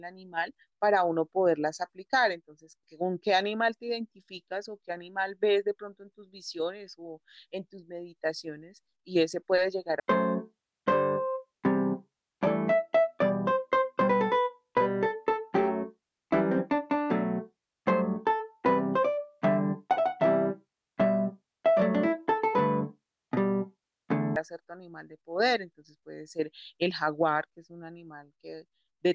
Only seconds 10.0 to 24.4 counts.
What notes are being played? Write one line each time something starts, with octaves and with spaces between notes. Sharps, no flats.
F#2 F#3 A3 C5
G2 D3 G3 C5
E2 C3 G3
G2 E3 A3 D5
E5
E5
E2 B2 G3 D5
C5
C5
B2 G3 C5
B4
A4
B4
B2 G3 B4
A4
A4
F#2 F#3 A3 G4
F#2 E3 G3 E4
C4
D4
D4
B2 F#3 A3
G2 F#3 A3 C5
A4
E2 C3 G3 B4
C5
D5
E2 D3 G3 E5
F#5
E5
F#5
E2 C3 E3 G3 E5
B2 G3 E5
E5
G2 F#3 A3 D5
D4
E4
A4
A4
G2 D3 A3 B4
B2 G3
E2 D3 A3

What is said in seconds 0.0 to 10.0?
animal para uno poderlas aplicar. Entonces, ¿con qué animal te identificas o qué animal ves de pronto en tus visiones o en tus meditaciones? Y ese puede llegar